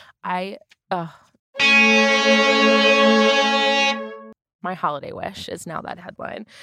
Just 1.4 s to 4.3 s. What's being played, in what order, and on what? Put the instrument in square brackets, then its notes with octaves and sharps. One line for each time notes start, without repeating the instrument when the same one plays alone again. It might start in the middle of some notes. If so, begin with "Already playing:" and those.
[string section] A3 C#5 [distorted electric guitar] C#4